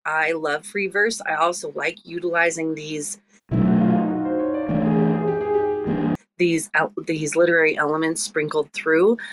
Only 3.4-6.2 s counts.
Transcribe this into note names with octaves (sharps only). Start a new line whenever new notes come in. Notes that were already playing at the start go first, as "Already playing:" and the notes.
B2 F#3 A3 D4 E4
F#4
F4
D#4
F#4
C5
C#5
D5
E3 A3 D4 C#5
G#4
G4
G#4
G4
G#4
G4
E3 G3 A#3 D4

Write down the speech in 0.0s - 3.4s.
I love free verse. I also like utilizing these